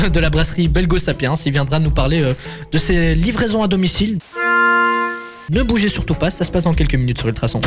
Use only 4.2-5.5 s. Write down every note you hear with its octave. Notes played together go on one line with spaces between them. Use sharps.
A#3 F4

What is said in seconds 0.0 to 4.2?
de la brasserie Belgo Sapiens. Il viendra nous parler euh, de ses livraisons à domicile.